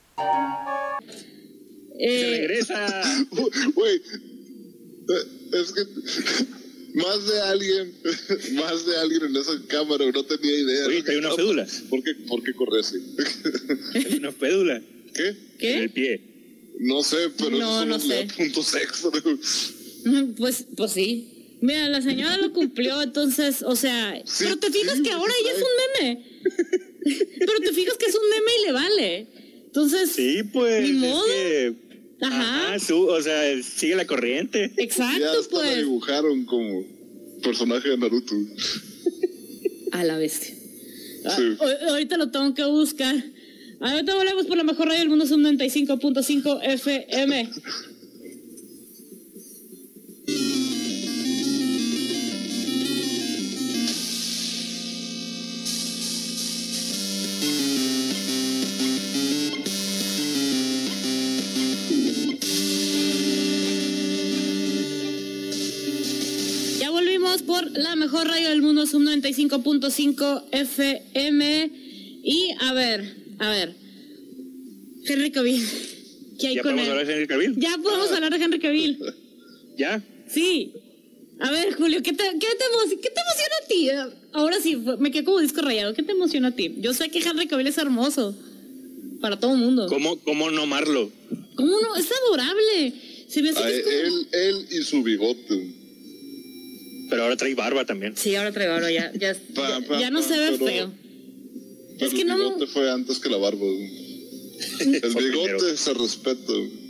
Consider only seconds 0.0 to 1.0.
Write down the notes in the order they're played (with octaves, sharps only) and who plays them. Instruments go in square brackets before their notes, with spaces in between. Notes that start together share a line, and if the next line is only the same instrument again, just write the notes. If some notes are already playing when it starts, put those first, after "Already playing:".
[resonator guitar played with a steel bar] D5 G5 A#5
C#4
[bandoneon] C#5 D5 G#5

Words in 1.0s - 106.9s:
Se eh, regresa. Güey, eh, es que más de alguien, más de alguien en esa cámara no tenía idea. Oye, trae unas fédulas. ¿Por qué, ¿Por qué corre así? Hay una fédula ¿Qué? en el ¿Qué? pie. No sé, pero No, no sé. puntos extra. Pues, pues sí. Mira, la señora lo cumplió, entonces, o sea, Sí, pero te fijas sí, que ahora ella es un meme. pero te fijas que es un meme y le vale. Entonces, Sí, pues. Ni es modo. que- Ajá. Ajá, su- o sea, sigue la corriente. ya exacto, hasta la pues. dibujaron como personaje de Naruto. A la bestia. Ah, Sí. o- ahorita lo tengo que buscar. Ahorita volvemos por la mejor radio del mundo, son 95.5 FM. La mejor radio del mundo, Sub 95.5 FM. Y a ver, a ver. Henry Cavill. ¿Qué hay ¿Ya con podemos él? hablar de Henry Cavill? Ya podemos hablar de Henry Cavill. ¿Ya? Sí. A ver, Julio, ¿qué te, qué te, emo- qué te emociona a ti? Ahora sí, me quedé como disco rayado. ¿Qué te emociona a ti? Yo sé que Henry Cavill es hermoso. Para todo el mundo. ¿Cómo, ¿Cómo no amarlo? ¿Cómo no? Es adorable. Se me hace que es como- él, él y su bigote. Pero ahora trae barba también. Sí, ahora trae barba, ya, ya, Pa, ya, pa, ya no pa, se ve pero- feo. Pero Es que el no, bigote fue antes que la barba. El Fue bigote se respeta.